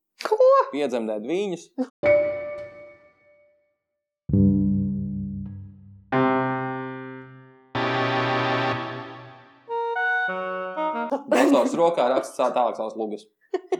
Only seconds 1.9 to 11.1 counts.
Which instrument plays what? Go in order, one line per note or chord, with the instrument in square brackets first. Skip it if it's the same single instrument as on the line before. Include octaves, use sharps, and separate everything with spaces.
[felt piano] D5 C#7
[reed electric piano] C#2 G2
[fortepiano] C3
[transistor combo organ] B2 C#4 E4 G4 D#5 A5
[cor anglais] A#4
F#5
F#3
D#4
A#3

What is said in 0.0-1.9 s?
Ko? Piedzemdēt viņus,